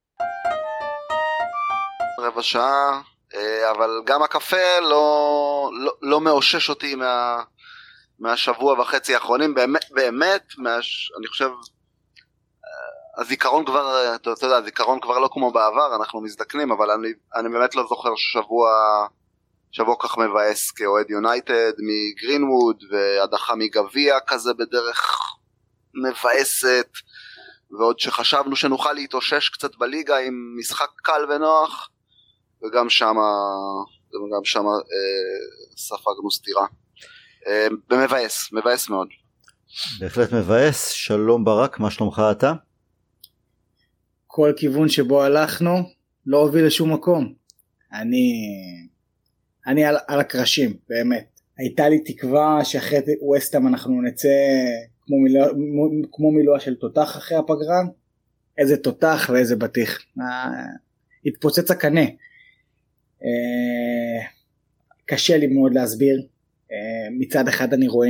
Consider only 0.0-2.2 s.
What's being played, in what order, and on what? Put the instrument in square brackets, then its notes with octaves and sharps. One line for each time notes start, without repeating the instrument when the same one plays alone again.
[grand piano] F5 [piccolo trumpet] G5
[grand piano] F5
D#5
[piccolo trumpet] A5
[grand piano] D5
[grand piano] D#5 [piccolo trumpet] A#5
[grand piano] F5
[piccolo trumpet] D6
[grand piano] G5
F5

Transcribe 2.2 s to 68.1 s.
רבע שעה, אה, אבל גם הקפה לא, לא, לא מאושש אותי מה, מהשבוע וחצי האחרונים, באמת, באמת מהש, אני חושב, אה, הזיכרון כבר, אתה יודע, הזיכרון כבר לא כמו בעבר, אנחנו מזדקנים, אבל אני, אני באמת לא זוכר שבוע, שבוע כך מבאס כאוהד יונייטד מגרינווד, והדחה מגביע כזה בדרך מבאסת. ועוד שחשבנו שנוכל להתאושש קצת בליגה עם משחק קל ונוח, וגם שם גם שמה אה, ספגנו סטירה. אה, מבאס, מבאס מאוד. בהחלט מבאס, שלום ברק, מה שלומך אתה? כל כיוון שבו הלכנו לא הוביל לשום מקום. אני, אני על, על הקרשים, באמת. הייתה לי תקווה שאחרי ווסטהאם אנחנו נצא כמו, מילוע, כמו מילואה של תותח אחרי הפגרה, איזה תותח ואיזה בטיח. אה, התפוצץ הקנה. אה, קשה לי מאוד להסביר. אה, מצד אחד אני רואה